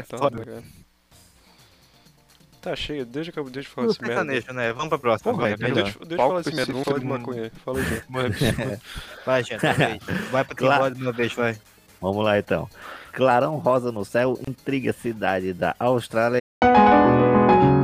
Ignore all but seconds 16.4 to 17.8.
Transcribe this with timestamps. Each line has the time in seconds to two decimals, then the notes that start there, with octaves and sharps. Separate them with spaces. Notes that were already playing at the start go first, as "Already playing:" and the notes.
16.62 B3 F#5
16.75 G#3 G#5
16.86 F#5
16.92 D4
17.05 B2
17.19 B3
17.34 G#3
17.49 F#3 G#5
17.62 C#3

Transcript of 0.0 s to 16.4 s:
foda. cara. Tá cheio, deixa, eu- deixa eu falar esse merda. né? Vamos pra próxima, Porra, vai, é. Deixa, deixa eu falar esse merda, vamos falar de maconha. Fala. Vai, gente, vai. vai pra quem Claro. de uma vez, vai. Vamos lá então. Clarão rosa no céu intriga a cidade da Austrália